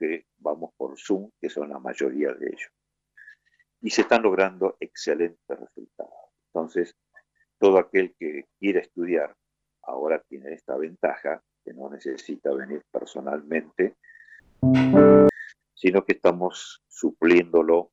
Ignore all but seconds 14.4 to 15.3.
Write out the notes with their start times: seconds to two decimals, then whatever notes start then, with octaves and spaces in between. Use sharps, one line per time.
14.63 C3
14.93 G3 D4 A4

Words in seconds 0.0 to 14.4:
que vamos por Zoom, que son la mayoría de ellos. Y se están logrando excelentes resultados. Entonces, todo aquel que quiera estudiar ahora tiene esta ventaja, que no necesita venir personalmente,